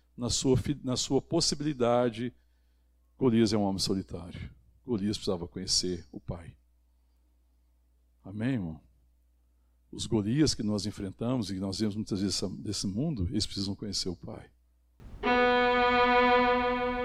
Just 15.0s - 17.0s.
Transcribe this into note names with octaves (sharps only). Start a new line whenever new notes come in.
B3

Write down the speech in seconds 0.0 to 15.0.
na sua, na sua possibilidade. Golias é um homem solitário. Golias precisava conhecer o Pai. Amém, irmão? Os Golias que nós enfrentamos e que nós vemos muitas vezes desse mundo, eles precisam conhecer o Pai.